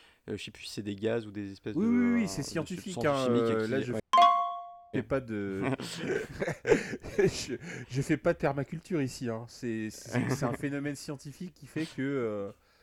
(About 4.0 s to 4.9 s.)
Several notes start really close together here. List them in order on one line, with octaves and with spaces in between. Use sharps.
C6 F5 C#6